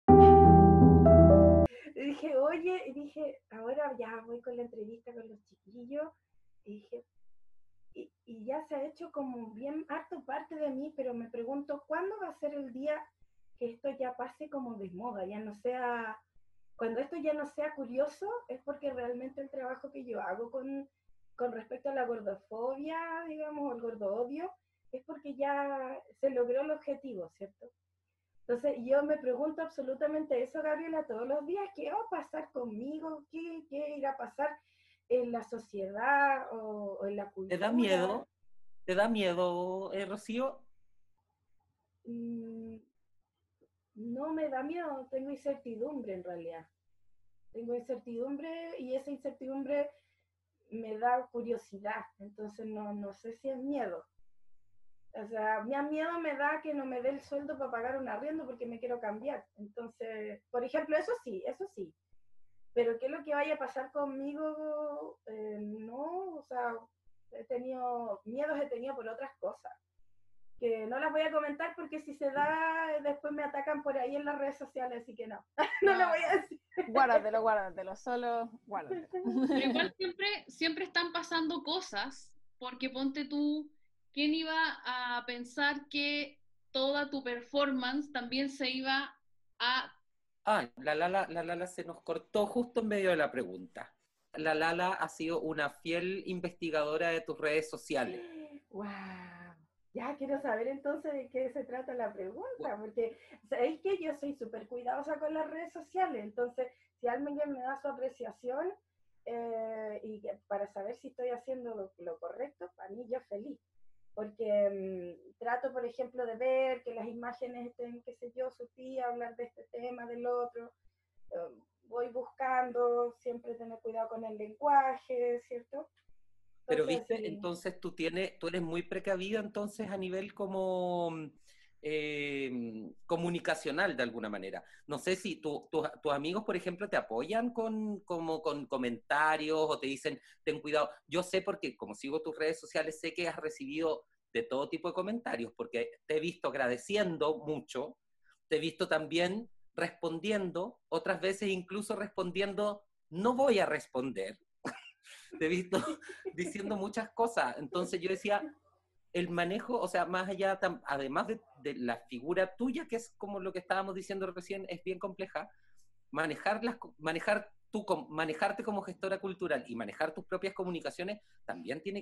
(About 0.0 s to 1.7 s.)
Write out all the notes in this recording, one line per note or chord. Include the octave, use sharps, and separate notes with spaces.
E2 G4
E3 G3 G4
E2
E5
E3 G3
D5